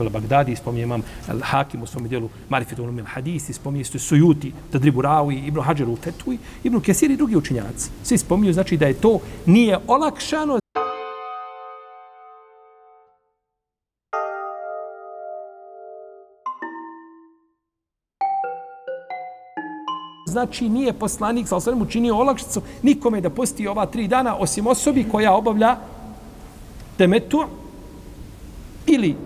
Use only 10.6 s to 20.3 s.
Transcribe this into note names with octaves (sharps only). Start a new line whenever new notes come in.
A4 C5 F#5 C6 D#6
G4 A4 D#5 F5
C6
E4
G5
B4
C5
F#5
D#4
C6